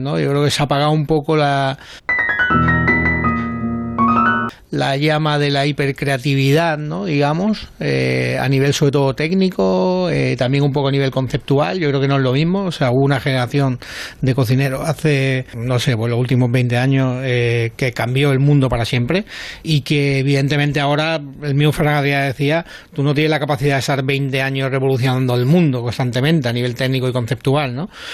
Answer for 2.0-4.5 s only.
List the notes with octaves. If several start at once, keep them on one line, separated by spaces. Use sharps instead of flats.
B6
A#6
G#6
F#6
E2 B2 E6
A#6
E2 B2 B6
B6
A#2 D#6
A#2
A#2 C#6
D#6
E6
F#6